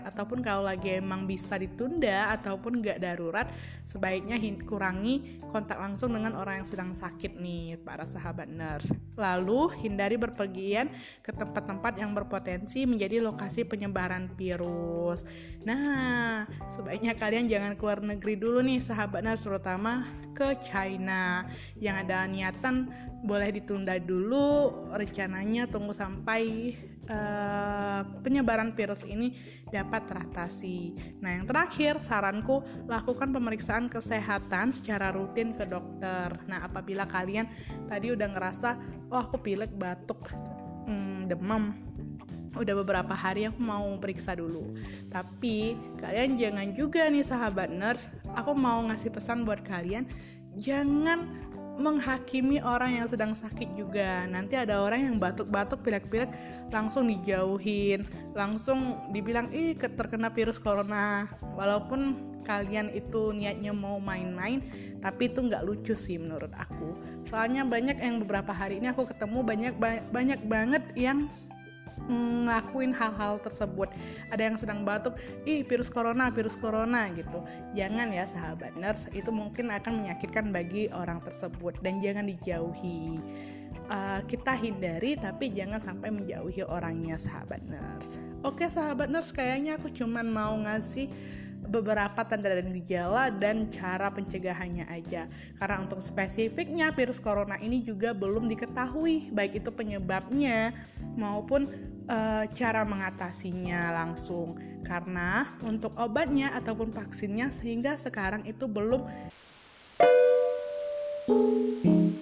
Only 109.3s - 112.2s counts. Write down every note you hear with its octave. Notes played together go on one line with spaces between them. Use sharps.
B4 D5 F5
B3 G#4 A4
F3 G#3 D#4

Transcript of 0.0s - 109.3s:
Ataupun kalau lagi emang bisa ditunda ataupun nggak darurat sebaiknya kurangi kontak langsung dengan orang yang sedang sakit nih para sahabat nurse lalu hindari berpergian ke tempat-tempat yang berpotensi menjadi lokasi penyebaran virus. Nah sebaiknya kalian jangan keluar negeri dulu dulu nih sahabat Nas terutama ke China yang ada niatan boleh ditunda dulu rencananya tunggu sampai uh, penyebaran virus ini dapat teratasi. Nah yang terakhir saranku lakukan pemeriksaan kesehatan secara rutin ke dokter. Nah apabila kalian tadi udah ngerasa oh aku pilek batuk hmm, demam udah beberapa hari aku mau periksa dulu. Tapi kalian jangan juga nih sahabat nurse. Aku mau ngasih pesan buat kalian. Jangan menghakimi orang yang sedang sakit juga. Nanti ada orang yang batuk-batuk pilek-pilek langsung dijauhin. Langsung dibilang ih terkena virus corona. Walaupun kalian itu niatnya mau main-main tapi itu nggak lucu sih menurut aku. Soalnya banyak yang beberapa hari ini aku ketemu banyak banyak banget yang ngelakuin hal-hal tersebut. Ada yang sedang batuk ih virus corona virus corona gitu. Jangan ya sahabat nurse. Itu mungkin akan menyakitkan bagi orang tersebut. Dan jangan dijauhi. Uh, kita hindari tapi jangan sampai menjauhi orangnya sahabat nurse. Oke sahabat nurse kayaknya aku cuman mau ngasih beberapa tanda dan gejala dan cara pencegahannya aja. Karena untuk spesifiknya virus corona ini juga belum diketahui baik itu penyebabnya maupun e, cara mengatasinya langsung. Karena untuk obatnya ataupun vaksinnya sehingga sekarang itu belum